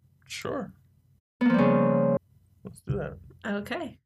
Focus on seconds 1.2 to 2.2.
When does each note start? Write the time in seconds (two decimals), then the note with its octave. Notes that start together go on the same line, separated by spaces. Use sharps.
1.41 B3
1.45 A#3
1.50 F3
1.54 G3
1.58 C#3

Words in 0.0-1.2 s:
Sure.